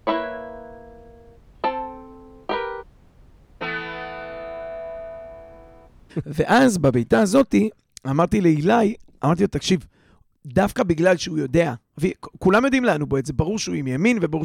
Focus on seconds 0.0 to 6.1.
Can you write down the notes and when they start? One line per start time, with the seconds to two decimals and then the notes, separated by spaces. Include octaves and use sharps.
0.07 A#3 E4 B4 C#5
1.64 C4 A4 A5
2.49 G4 A#4 B4
3.61 E3 A3 B3